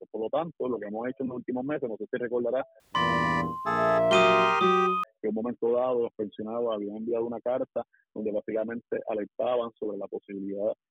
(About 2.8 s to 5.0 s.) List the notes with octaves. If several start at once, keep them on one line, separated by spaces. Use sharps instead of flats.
E2 G2 A#2 D5 B5 C6
A#1 A#3 G#4 A4 E5
F#3 G4 A#4 C6 D#6 D#7 G7
F#3 G4 D#6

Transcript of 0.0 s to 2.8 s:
Por lo tanto, lo que hemos hecho en los últimos meses, no sé si recordará